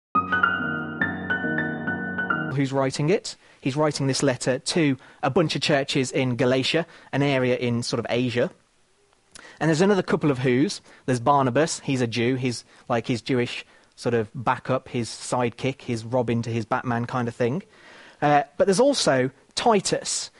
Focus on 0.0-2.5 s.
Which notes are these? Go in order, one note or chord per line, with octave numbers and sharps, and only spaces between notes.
F#2 D#6
F#6
F6
D#3 A#3 D#4
F#2 A6
F#6
D#3 A#3 D#4
A6
F#2 F#6
F#6
D#3 A#3 D#4 F6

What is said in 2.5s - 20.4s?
who's writing it he's writing this letter to a bunch of churches in Galatia, an area in sort of Asia. And there's another couple of who's. There's Barnabas, he's a Jew, he's like his Jewish sort of backup, his sidekick, his Robin to his Batman kind of thing. Uh, but there's also Titus.